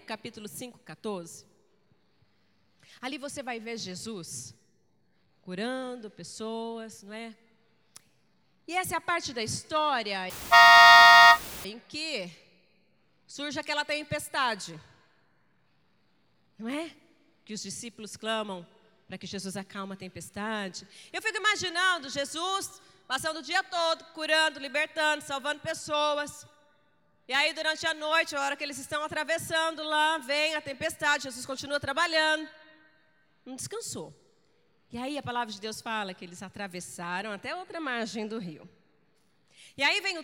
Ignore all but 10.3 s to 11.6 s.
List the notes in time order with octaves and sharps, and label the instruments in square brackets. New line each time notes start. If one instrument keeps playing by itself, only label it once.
[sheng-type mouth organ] F5 A#5 C#6 D#6